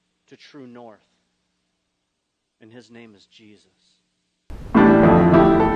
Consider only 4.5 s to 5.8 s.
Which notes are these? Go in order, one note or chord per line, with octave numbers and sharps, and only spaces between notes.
A2 E3 G3 D4 G4
F2 D3 F3 A3 E4
D3 A3 E4 G4
A4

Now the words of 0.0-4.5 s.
to true north. And his name is Jesus.